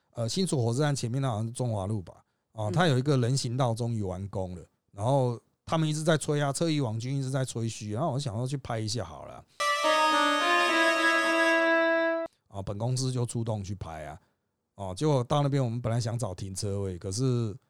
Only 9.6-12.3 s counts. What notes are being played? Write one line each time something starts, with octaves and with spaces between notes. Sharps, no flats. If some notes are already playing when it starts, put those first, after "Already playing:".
Already playing: D5 E5
D#4 C#5 D#5
D4
F4
E4
E4
E4